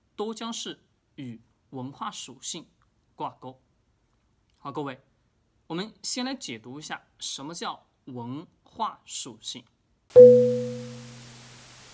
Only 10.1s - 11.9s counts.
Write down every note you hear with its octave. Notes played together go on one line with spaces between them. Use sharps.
B2 A#3 B4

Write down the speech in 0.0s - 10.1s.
都将是与文化属性挂钩。好，各位，我们先来解读一下什么叫文化属性。